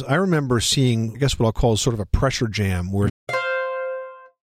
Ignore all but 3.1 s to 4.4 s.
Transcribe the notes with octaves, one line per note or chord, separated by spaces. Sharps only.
C5 F5